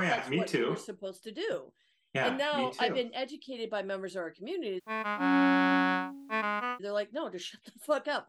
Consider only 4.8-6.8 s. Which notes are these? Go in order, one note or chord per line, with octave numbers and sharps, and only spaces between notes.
A3
G#3
F#3 C#4
A3
G#3
B3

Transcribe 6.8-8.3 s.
They're like, no, just shut the fuck up.